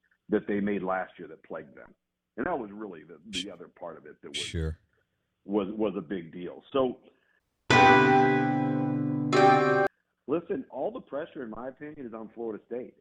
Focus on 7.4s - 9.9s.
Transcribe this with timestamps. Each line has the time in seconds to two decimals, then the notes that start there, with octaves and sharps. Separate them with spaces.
7.70 B2 D3 C4 E4 G4 B4
9.33 C4 F#4 G4 D5 G5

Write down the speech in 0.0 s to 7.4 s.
that they made last year that plagued them. And that was really the, the other part of it that was Sure. was was a big deal. So,